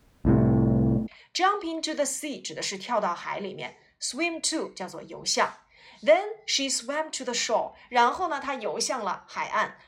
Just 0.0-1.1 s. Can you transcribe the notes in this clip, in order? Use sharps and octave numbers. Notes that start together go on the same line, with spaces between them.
C2 A2 C3